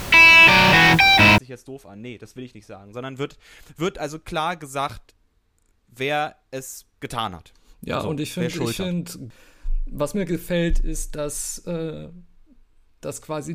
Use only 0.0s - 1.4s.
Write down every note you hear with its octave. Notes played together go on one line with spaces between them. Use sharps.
E4
F#3 D5
E3 F#4
G5
G#2 E4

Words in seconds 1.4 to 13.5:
sich jetzt doof an. Nee, das will ich nicht sagen. Sondern wird, wird also klar gesagt, wer es getan hat. Ja, also, und ich finde, ich finde, was mir gefällt, ist, dass, äh, dass quasi